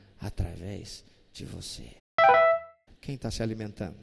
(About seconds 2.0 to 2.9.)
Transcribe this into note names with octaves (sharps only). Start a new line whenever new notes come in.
E5
G5
B4
E5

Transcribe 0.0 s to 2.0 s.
através de você.